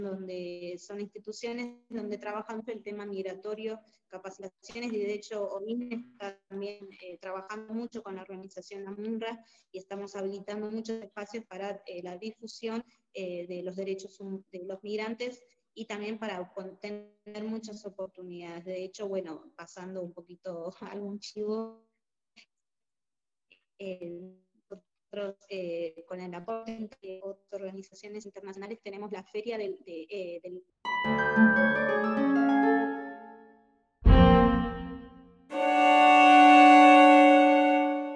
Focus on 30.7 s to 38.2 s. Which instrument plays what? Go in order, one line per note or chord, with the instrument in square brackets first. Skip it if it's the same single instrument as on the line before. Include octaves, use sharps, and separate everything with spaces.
[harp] B5
D2
G6
A3
C#5
D5
G#4
E6
C#4
F5
G#5
A4
[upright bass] F3 [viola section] A#3 C4
[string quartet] D4 C#5 F#5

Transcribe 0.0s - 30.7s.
donde son instituciones donde trabajan el tema migratorio, capacitaciones, y de hecho OIN está también eh, trabajando mucho con la organización AMUNRA y estamos habilitando muchos espacios para eh, la difusión eh, de los derechos de los migrantes y también para tener muchas oportunidades. De hecho, bueno, pasando un poquito algún chivo, eh, con el apoyo de otras organizaciones internacionales, tenemos la Feria eh,